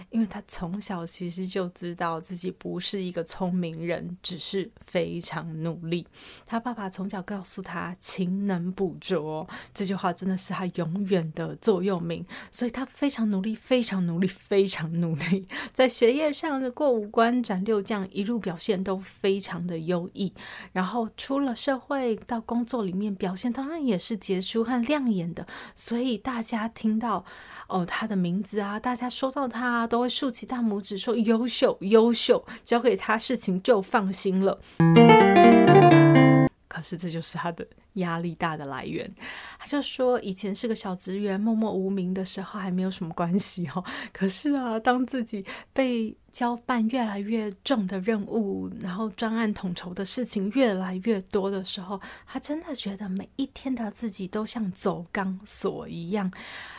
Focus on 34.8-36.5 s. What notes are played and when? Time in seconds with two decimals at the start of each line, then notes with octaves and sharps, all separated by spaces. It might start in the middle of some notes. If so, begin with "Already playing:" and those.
Already playing: E3
34.96 A#3 A#4
35.09 A4
35.20 G3 G4
35.36 F4
35.44 A#3
35.52 E4
35.67 D3 F4
35.75 G4
35.82 F4
35.91 D3 E4
36.15 C4